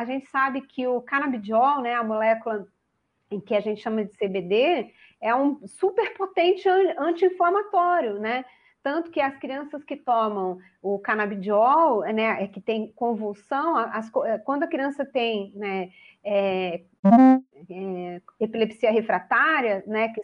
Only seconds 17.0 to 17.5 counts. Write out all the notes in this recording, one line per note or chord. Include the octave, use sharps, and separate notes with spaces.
G3
A#3
C4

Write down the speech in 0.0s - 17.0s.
gente sabe que o canabidiol, né, a molécula em que a gente chama de CBD, é um super potente anti-inflamatório, né? Tanto que as crianças que tomam o canabidiol, né, é que tem convulsão, as, é, quando a criança tem né, é,